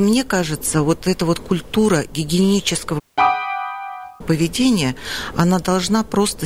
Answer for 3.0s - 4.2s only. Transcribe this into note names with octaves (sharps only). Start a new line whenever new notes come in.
F#5 G5 B5 D6 D#6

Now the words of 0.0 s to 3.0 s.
мне кажется, вот эта вот культура гигиенического